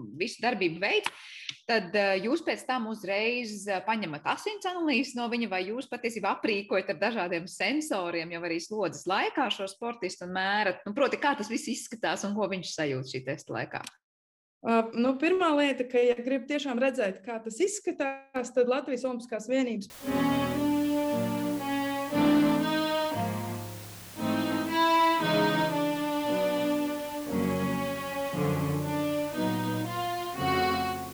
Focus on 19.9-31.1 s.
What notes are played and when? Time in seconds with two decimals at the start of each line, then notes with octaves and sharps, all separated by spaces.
20.04 E2 B2 G#3 C4 C#4
20.57 D4
21.08 A#2 F#3 A#3
21.59 C#4
22.11 G#2 E3 A3 C4 D4
22.62 D#4
23.15 G#2 F3 A#3
24.18 G#2 E3 A3 C4 D#4
24.70 E4
25.20 C#3 E3 G#3 D#4
25.73 D4
26.25 B2 F#3 B3
27.27 F2 C#3 F#3 A#3 C#4
28.31 F#2 D3 F3
28.83 D4
29.34 A#2 F#3 B3 D#4
29.86 F4
30.37 F2 C#3 F3 A3 C4 F#4